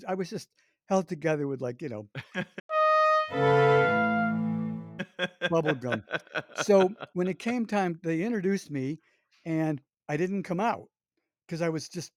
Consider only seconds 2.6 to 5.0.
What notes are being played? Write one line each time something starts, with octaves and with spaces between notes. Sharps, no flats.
D#5
C#3 A4 B4 F5
A2 E3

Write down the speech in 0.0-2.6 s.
I was just held together with like you know